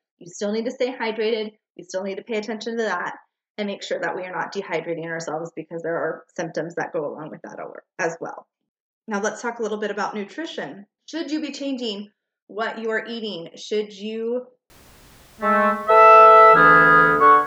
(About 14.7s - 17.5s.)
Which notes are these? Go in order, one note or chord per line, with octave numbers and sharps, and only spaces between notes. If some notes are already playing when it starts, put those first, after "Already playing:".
G#3 A3
A4 B4 E5
D2 E3 B3 G#4 F6
D3 A4 F#5 C#6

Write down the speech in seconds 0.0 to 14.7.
You still need to stay hydrated. We still need to pay attention to that and make sure that we are not dehydrating ourselves because there are symptoms that go along with that as well. Now let's talk a little bit about nutrition. Should you be changing what you are eating? Should you